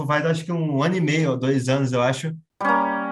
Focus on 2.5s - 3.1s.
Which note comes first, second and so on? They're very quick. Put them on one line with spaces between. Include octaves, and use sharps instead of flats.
G3 C#4 A#3